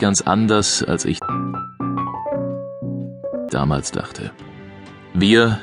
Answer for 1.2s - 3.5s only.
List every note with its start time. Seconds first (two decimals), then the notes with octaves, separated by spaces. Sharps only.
1.22 E6
1.29 B2 F#3 C#4 D6
1.54 E6
1.80 B2 F#3 C#4 D6
1.97 C#6
2.07 B5
2.14 A5
2.26 D5
2.31 B2 F#3 C#4 C#5
2.82 B2 F#3 C#4
3.24 C#5
3.33 B3 D5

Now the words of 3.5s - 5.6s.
damals dachte. Wir,